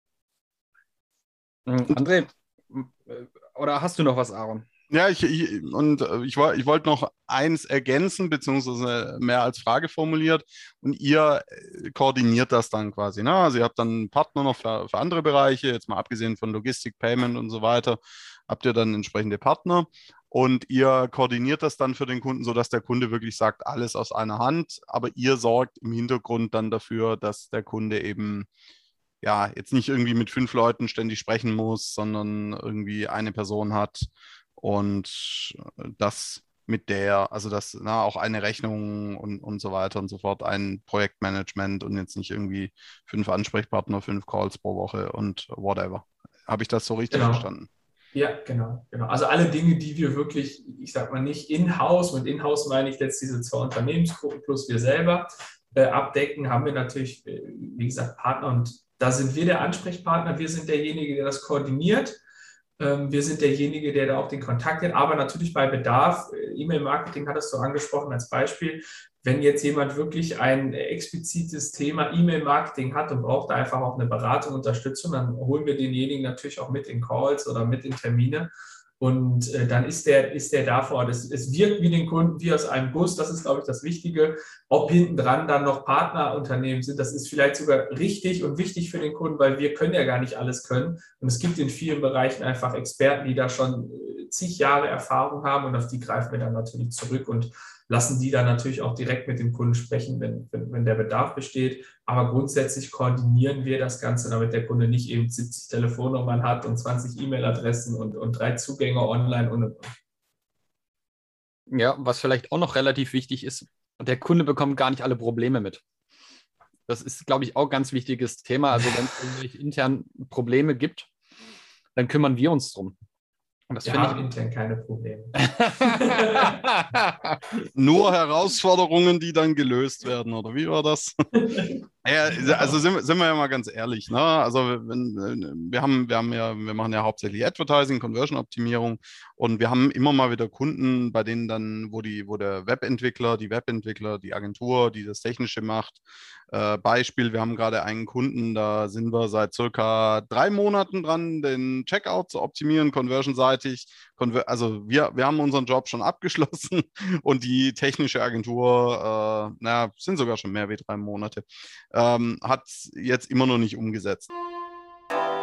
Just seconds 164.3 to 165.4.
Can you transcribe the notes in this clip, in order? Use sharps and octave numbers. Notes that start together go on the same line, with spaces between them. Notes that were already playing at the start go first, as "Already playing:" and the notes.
Already playing: F4
E3 B3 D4 F4 G4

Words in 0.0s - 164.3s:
André, oder hast du noch was, Aaron? Ja, ich, ich und äh, ich, ich wollte noch eins ergänzen, beziehungsweise mehr als Frage formuliert. Und ihr äh, koordiniert das dann quasi. Ne? Also ihr habt dann einen Partner noch für, für andere Bereiche, jetzt mal abgesehen von Logistik, Payment und so weiter, habt ihr dann entsprechende Partner. Und ihr koordiniert das dann für den Kunden, sodass der Kunde wirklich sagt, alles aus einer Hand. Aber ihr sorgt im Hintergrund dann dafür, dass der Kunde eben ja jetzt nicht irgendwie mit fünf Leuten ständig sprechen muss, sondern irgendwie eine Person hat und das mit der, also das na, auch eine Rechnung und, und so weiter und so fort, ein Projektmanagement und jetzt nicht irgendwie fünf Ansprechpartner, fünf Calls pro Woche und whatever. Habe ich das so richtig genau. verstanden? Ja, genau, genau. Also alle Dinge, die wir wirklich, ich sag mal nicht in-house, mit in-house meine ich jetzt diese zwei Unternehmensgruppen plus wir selber äh, abdecken, haben wir natürlich, äh, wie gesagt, Partner und da sind wir der Ansprechpartner, wir sind derjenige, der das koordiniert wir sind derjenige, der da auch den Kontakt hat, aber natürlich bei Bedarf. Äh, E-Mail-Marketing hattest du angesprochen als Beispiel. Wenn jetzt jemand wirklich ein explizites Thema E-Mail-Marketing hat und braucht da einfach auch eine Beratung, Unterstützung, dann holen wir denjenigen natürlich auch mit in Calls oder mit in Termine und äh, dann ist der, ist der da vor Ort. Es, wirkt wie den Kunden wie aus einem Bus. Das ist, glaube ich, das Wichtige. Ob hinten dran dann noch Partnerunternehmen sind, das ist vielleicht sogar richtig und wichtig für den Kunden, weil wir können ja gar nicht alles können. Und es gibt in vielen Bereichen einfach Experten, die da schon äh, zig Jahre Erfahrung haben und auf die greifen wir dann natürlich zurück. Und lassen die dann natürlich auch direkt mit dem Kunden sprechen, wenn, wenn, wenn der Bedarf besteht. Aber grundsätzlich koordinieren wir das Ganze, damit der Kunde nicht eben 70 Telefonnummern hat und 20 E-Mail-Adressen und, und drei Zugänge online und, und. Ja, was vielleicht auch noch relativ wichtig ist, der Kunde bekommt gar nicht alle Probleme mit. Das ist, glaube ich, auch ein ganz wichtiges Thema. Also wenn es internen Probleme gibt, dann kümmern wir uns drum. Und das Wir haben ich intern keine Probleme. Nur Herausforderungen, die dann gelöst werden, oder wie war das? ja, also sind, sind, wir ja mal ganz ehrlich. Ne? Also wenn, wir haben, wir haben ja, wir machen ja hauptsächlich Advertising, Conversion-Optimierung und wir haben immer mal wieder Kunden, bei denen dann, wo die, wo der Webentwickler, die Webentwickler, die Agentur, die das Technische macht. Äh, Beispiel, wir haben gerade einen Kunden, da sind wir seit circa drei Monaten dran, den Checkout zu optimieren, conversionseitig. Also wir, wir haben unseren Job schon abgeschlossen und die technische Agentur, äh, naja, sind sogar schon mehr wie drei Monate, ähm, hat jetzt immer noch nicht umgesetzt.